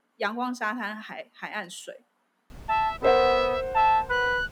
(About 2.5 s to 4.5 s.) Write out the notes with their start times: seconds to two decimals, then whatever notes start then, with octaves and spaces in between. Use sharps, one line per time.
2.68 E5 A5
3.02 B3 A#4 C5 E5 F#5
3.75 E5 A5
4.10 B4 F#6